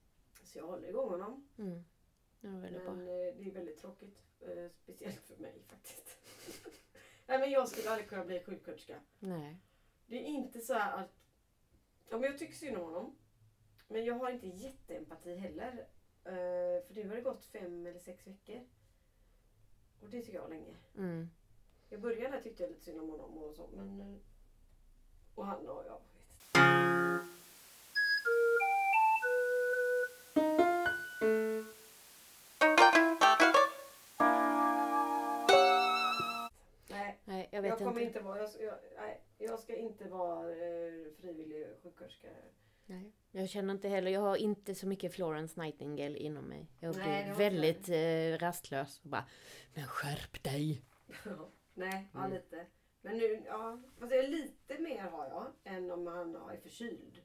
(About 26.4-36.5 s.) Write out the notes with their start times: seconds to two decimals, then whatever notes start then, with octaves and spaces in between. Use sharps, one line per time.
26.55 C#3 F3 G#4
27.95 G#6
28.26 A#4
28.60 G5
28.93 A5
29.23 B4
29.75 B4
30.36 D#4
30.58 F4
30.86 F#6
31.21 A3
32.61 D#4 C#5
32.78 F4 A#4 D5 G5
32.93 E4 F4
33.21 A3 G4
33.40 E4 F#4 F5
33.54 C#5 D5
34.20 A#3 D4 E4 G#5
35.49 G4 C#5 F#5 E6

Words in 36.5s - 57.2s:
Nej, Nej, jag jag, vet kommer inte. inte vara... Jag, jag, nej, jag ska inte vara eh, frivillig sjuksköterska. Nej. Jag känner inte heller, jag har inte så mycket Florence Nightingale inom mig. Jag Nej, blir har väldigt eh, rastlös och bara, men skärp dig! Nej, ja Mm. lite. Men nu, ja. Fast jag, lite mer har jag än om han är förkyld.